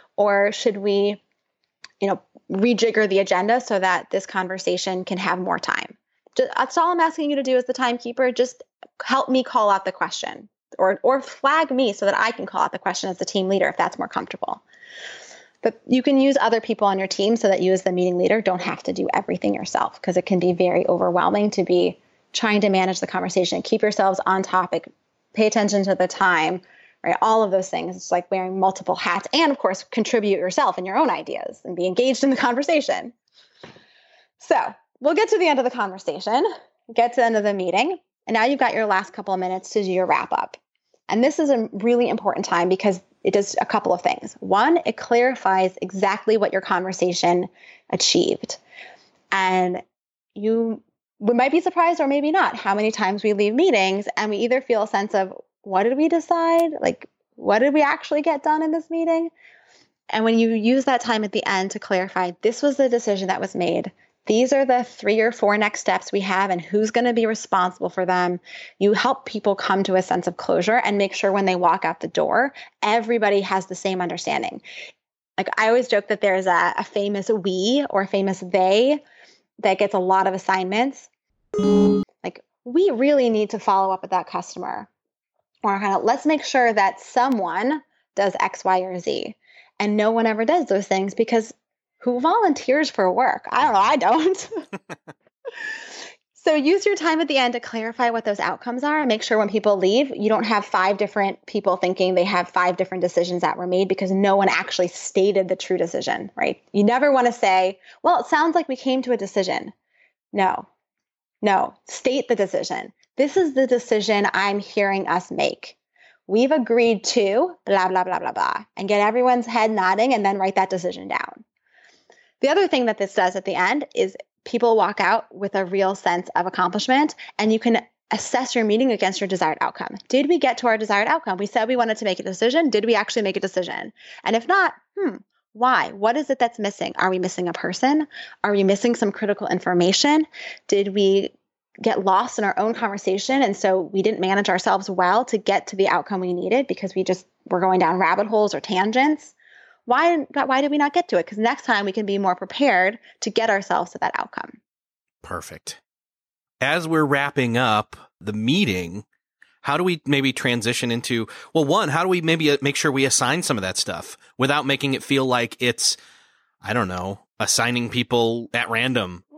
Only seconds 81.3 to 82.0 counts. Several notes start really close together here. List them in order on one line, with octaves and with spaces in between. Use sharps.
G#4 G3 C#4